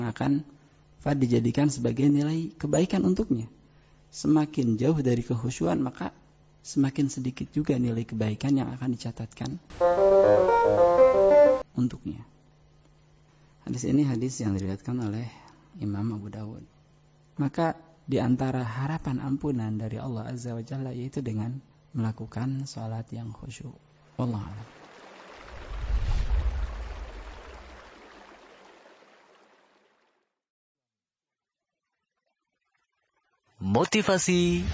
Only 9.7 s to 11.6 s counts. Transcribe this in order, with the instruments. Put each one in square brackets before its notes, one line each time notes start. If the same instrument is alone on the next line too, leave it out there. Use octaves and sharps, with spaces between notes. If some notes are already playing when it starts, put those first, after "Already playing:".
[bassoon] F3
G3
G3
G#2
F#3
A#4
G#2
F3
C4
G3
D4
C4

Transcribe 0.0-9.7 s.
akan dijadikan sebagai nilai kebaikan untuknya. Semakin jauh dari kekhusyuan, maka semakin sedikit juga nilai kebaikan yang akan dicatatkan